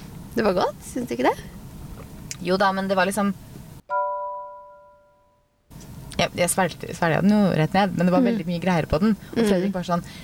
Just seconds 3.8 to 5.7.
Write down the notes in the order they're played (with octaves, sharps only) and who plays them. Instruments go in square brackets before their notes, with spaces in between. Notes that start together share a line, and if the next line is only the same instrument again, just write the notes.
[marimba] D5 F#5 B5 F6